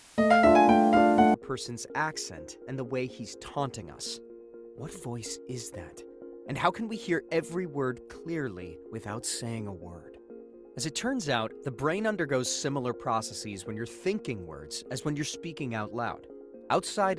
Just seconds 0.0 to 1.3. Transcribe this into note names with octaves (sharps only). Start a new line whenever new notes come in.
A3 D#5
F5
D4 F4 E5
G#5
A3 G5
D4 F4 F5
A3 F#5